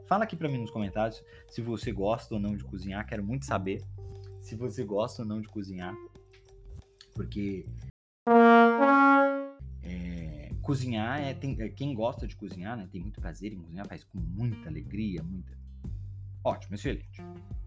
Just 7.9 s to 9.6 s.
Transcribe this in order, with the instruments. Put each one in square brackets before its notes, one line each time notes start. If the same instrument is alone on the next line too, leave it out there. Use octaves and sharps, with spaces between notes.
[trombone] A#3
C#4